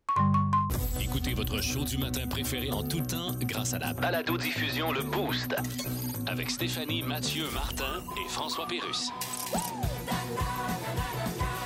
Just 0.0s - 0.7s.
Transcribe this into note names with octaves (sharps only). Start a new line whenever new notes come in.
C#6
G2 D3 G3 C6
C#6
C6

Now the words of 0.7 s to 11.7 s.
Écoutez votre show du matin préféré en tout temps grâce à la Balado-diffusion Le Boost. avec Stéphanie, Mathieu, Martin et François Pérus.